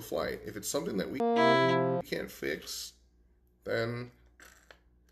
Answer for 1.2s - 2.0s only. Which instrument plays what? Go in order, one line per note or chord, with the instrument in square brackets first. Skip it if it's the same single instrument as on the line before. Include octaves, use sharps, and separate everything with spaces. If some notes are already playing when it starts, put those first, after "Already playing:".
Already playing: [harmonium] A#3
[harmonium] C3 [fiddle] E4
[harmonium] F3